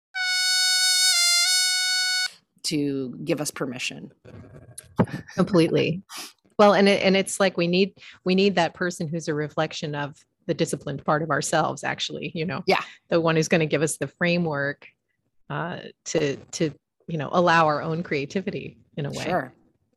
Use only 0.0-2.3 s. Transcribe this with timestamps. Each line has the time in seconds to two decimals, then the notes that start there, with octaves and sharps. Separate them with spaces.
0.16 F#5
1.13 F5
1.45 F#5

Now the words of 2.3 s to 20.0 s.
to give us permission. Completely. Well and it, and it's like we need we need that person who's a reflection of the disciplined part of ourselves actually you know? Yeah. The one who's going to give us the framework uh to to you know allow our own creativity in a way. Sure.